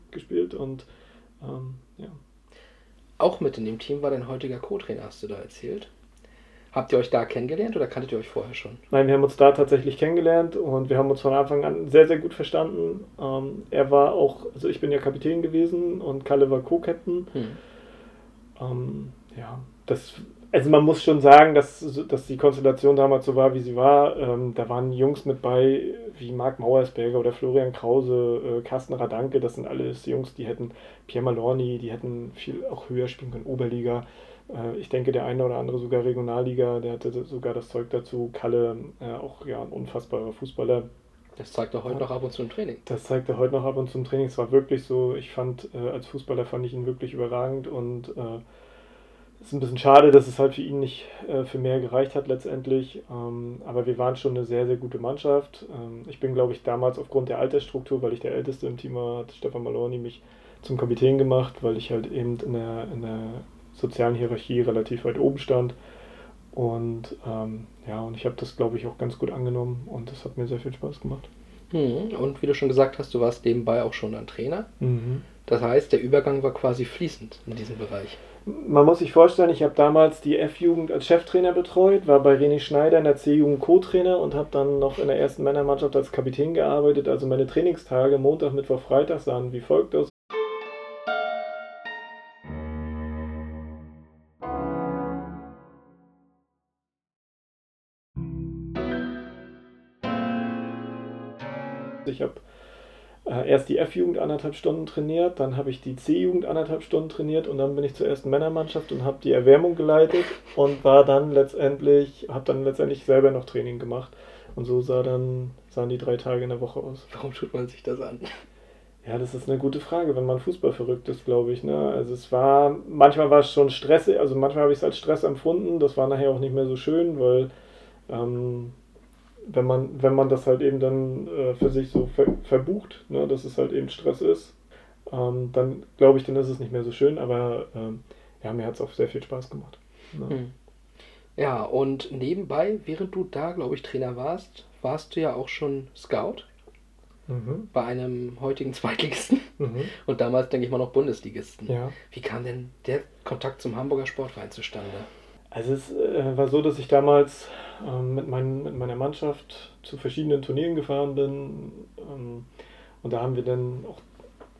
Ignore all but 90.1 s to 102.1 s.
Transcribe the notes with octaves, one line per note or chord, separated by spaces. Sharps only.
A4 C5 D6
D5 A5
D#4 F5 F#5
A#5
D#2
D2 C#3 F3 B3 C#4 E4 F#5 C6
C2 E3
F#3 B3 E4
G6
A#2 A3 C4 E4 F4 G#4 F5
A#2 C#3 C4 C#4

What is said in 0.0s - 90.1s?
gespielt und ähm, ja. Auch mit in dem Team war dein heutiger Co-Trainer, hast du da erzählt. Habt ihr euch da kennengelernt oder kanntet ihr euch vorher schon? Nein, wir haben uns da tatsächlich kennengelernt und wir haben uns von Anfang an sehr, sehr gut verstanden. Ähm, er war auch, also ich bin ja Kapitän gewesen und Kalle war Co-Captain. Hm. Ähm, ja, das, also man muss schon sagen, dass, dass die Konstellation damals so war, wie sie war. Ähm, da waren Jungs mit bei, wie Marc Mauersberger oder Florian Krause, äh, Carsten Radanke, das sind alles Jungs, die hätten Pierre Malorni, die hätten viel auch höher spielen können, Oberliga. Äh, ich denke, der eine oder andere sogar Regionalliga, der hatte sogar das Zeug dazu. Kalle, äh, auch ja, ein unfassbarer Fußballer. Das zeigt er heute noch ab und zu im Training. Das zeigt er heute noch ab und zu im Training. Es war wirklich so, ich fand, äh, als Fußballer fand ich ihn wirklich überragend und äh, ist ein bisschen schade, dass es halt für ihn nicht äh, für mehr gereicht hat letztendlich. Ähm, aber wir waren schon eine sehr, sehr gute Mannschaft. Ähm, ich bin, glaube ich, damals aufgrund der Altersstruktur, weil ich der Älteste im Team war, hat Stefan Malorni mich zum Kapitän gemacht, weil ich halt eben in der, in der sozialen Hierarchie relativ weit oben stand. Und ähm, ja, und ich habe das, glaube ich, auch ganz gut angenommen und das hat mir sehr viel Spaß gemacht. Hm. Und wie du schon gesagt hast, du warst nebenbei auch schon ein Trainer. Mhm. Das heißt, der Übergang war quasi fließend in diesem Bereich. Man muss sich vorstellen, ich habe damals die F-Jugend als Cheftrainer betreut, war bei René Schneider in der C-Jugend Co-Trainer und habe dann noch in der ersten Männermannschaft als Kapitän gearbeitet. Also meine Trainingstage Montag, Mittwoch, Freitag sahen wie folgt aus.